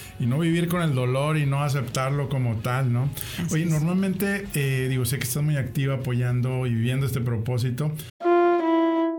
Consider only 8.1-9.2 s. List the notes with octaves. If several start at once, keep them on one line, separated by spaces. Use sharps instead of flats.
F4
E4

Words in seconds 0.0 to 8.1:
y no vivir con el dolor y no aceptarlo como tal, ¿no? Oye, normalmente, eh, digo, sé que estás muy activa apoyando y viviendo este propósito.